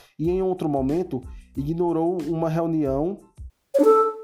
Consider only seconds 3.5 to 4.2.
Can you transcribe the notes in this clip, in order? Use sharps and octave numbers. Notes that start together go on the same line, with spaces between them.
C#5
D4
A4